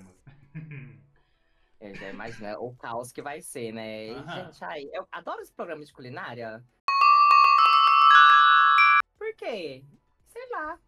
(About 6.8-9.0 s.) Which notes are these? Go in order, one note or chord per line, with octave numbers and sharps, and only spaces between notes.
C#6
D6
C#6
D6
E6
D6
E6
E6
E6
G#6
F#6
G#6
D7